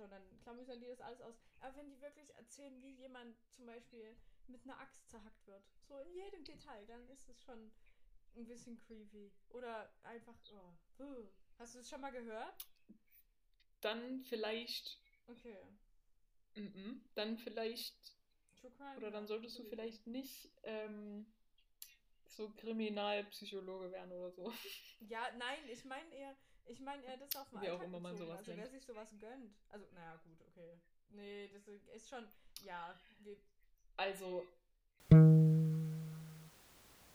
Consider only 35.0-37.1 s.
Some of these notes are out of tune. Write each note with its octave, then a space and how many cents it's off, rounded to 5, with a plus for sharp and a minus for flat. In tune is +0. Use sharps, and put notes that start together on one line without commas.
D#3 +30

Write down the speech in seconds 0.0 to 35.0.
Und dann klamüsern die das alles aus. Aber wenn die wirklich erzählen, wie jemand zum Beispiel mit einer Axt zerhackt wird, so in jedem Detail, dann ist es schon ein bisschen creepy. Oder einfach, oh. Hast du es schon mal gehört? Dann vielleicht, Okay. mhm, dann vielleicht, True Crime. oder dann solltest du vielleicht nicht ähm, so Kriminalpsychologe werden oder so. Ja, nein, ich meine eher, ich meine eher das auf den Wie auch immer man sowas Also wer nennt. sich sowas gönnt. Also, naja, gut, okay. Nee, das ist schon, ja, Also,